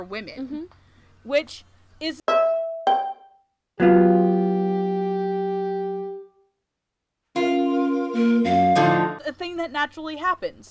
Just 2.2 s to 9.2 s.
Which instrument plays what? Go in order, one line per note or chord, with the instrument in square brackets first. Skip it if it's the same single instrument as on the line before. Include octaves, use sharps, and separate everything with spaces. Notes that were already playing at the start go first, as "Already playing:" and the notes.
[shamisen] E5
G5
[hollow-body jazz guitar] F#3 B3 F4 [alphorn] G4
[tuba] C#4 [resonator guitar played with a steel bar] F4 [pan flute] A#4
[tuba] A#3 [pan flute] A#4
[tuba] F#2 [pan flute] F5
[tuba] A2 [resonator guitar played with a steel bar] D3 F3 D#4